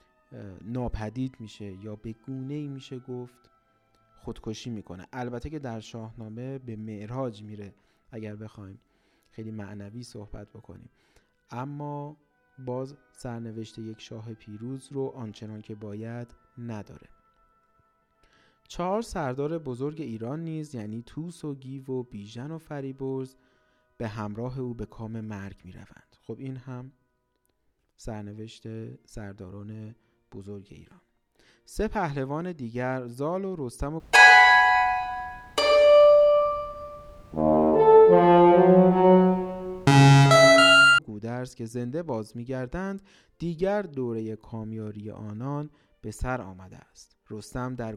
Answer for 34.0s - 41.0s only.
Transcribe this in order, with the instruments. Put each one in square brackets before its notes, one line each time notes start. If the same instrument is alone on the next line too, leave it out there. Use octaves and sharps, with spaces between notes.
[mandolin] F#5 G#5 B5
D5
[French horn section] D#2
A4
F3
F#3
F#3
[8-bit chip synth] C#3
E5
F6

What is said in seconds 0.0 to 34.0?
ناپدید میشه یا به گونه ای میشه گفت خودکشی می‌کنه. البته که در شاهنامه به معراج میره. اگر بخوایم خیلی معنوی صحبت بکنیم. اما باز سرنوشت یک شاه پیروز رو آنچنان که باید نداره. چهار سردار بزرگ ایران نیز یعنی توس و گیو و بیژن و فریبرز به همراه او به کام مرگ می روند. خب این هم سرنوشت سرداران بزرگ ایران. سه پهلوان دیگر زال و رستم و